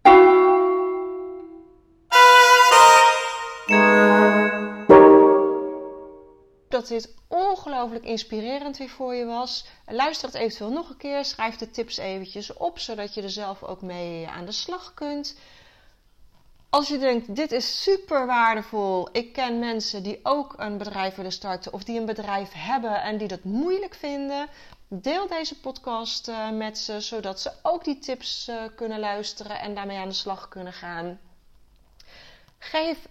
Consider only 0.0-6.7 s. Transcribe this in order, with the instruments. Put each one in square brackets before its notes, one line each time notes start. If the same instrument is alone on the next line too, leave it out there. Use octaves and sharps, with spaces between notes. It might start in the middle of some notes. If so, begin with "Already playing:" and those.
[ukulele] E4 F#4 F5 G5
[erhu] B4 [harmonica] F5
[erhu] A#4 [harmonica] C5 D#5
[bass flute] G#3 [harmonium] A3 B3 D#4 [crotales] G#6 C#7 E7
[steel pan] D#4 G4 A#4 C#5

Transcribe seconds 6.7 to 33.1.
dat dit ongelooflijk inspirerend weer voor je was. Luister het eventueel nog een keer. Schrijf de tips eventjes op, zodat je er zelf ook mee aan de slag kunt. Als je denkt, dit is super waardevol. Ik ken mensen die ook een bedrijf willen starten of die een bedrijf hebben en die dat moeilijk vinden. Deel deze podcast uh, met ze, zodat ze ook die tips uh, kunnen luisteren en daarmee aan de slag kunnen gaan. Geef